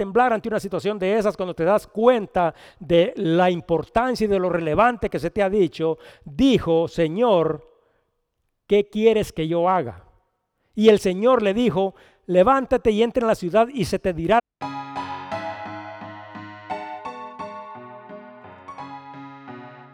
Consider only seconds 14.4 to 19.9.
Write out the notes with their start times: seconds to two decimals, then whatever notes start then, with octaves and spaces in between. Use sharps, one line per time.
14.61 C#3 G#5 B5
14.96 F#2 G#5 B5
15.32 G#2 E5 G#5
15.66 G#2
16.01 G#2
16.35 G#2
16.70 G#3 F#5 A5
17.05 B3 A5 C#6
17.39 G#3 A5 C#6
17.75 B2
18.09 G#3
18.44 F#2
18.68 C#6
18.78 C#3 G#5 B5
19.14 C#3
19.48 B2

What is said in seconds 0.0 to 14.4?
temblar ante una situación de esas cuando te das cuenta de la importancia y de lo relevante que se te ha dicho? Dijo, Señor, ¿qué quieres que yo haga? Y el Señor le dijo, levántate y entra en la ciudad y se te dirá